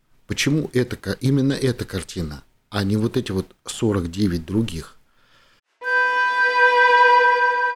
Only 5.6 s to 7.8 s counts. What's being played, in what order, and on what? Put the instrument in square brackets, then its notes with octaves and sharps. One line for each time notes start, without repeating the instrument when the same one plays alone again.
[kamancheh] B4 [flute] G6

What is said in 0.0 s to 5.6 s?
Почему это, именно эта картина, а не вот эти вот 49 других?